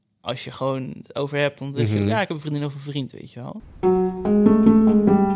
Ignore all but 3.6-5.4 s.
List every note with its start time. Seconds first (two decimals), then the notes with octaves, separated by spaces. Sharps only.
3.83 F#3
4.25 G#3
4.46 A3
4.66 A3
4.87 G#3
5.07 G3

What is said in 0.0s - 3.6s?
als je gewoon over hebt, dan zeg je... Mhm. Ja, ik heb een vriendin of een vriend, weet je wel.